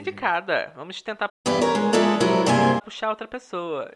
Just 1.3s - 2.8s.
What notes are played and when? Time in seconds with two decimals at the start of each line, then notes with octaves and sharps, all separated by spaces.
1.46 E2 G2 G4 B4
1.61 A#4 C#5
1.75 G#3
1.93 F3 G#3 D#4 E4 A4 D5
2.20 F#3 G3 C4 E4 A#4
2.46 G2 C3 A#3 G#4 C5 G#5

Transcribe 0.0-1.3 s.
indicada. Vamos tentar